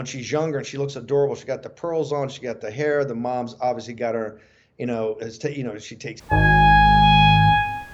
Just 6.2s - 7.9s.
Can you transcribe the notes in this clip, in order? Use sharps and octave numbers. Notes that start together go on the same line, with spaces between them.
G#1 G#5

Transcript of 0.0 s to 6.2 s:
she's younger and she looks adorable. She got the pearls on, she got the hair. The mom's obviously got her, you know, as ta- you know, she takes